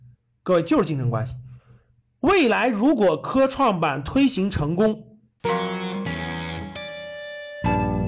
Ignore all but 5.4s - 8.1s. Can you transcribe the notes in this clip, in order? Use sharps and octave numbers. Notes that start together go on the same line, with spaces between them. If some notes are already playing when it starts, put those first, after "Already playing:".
F2 F#3 A#4
E2 C#4
D5
A#1 G2 G3 A5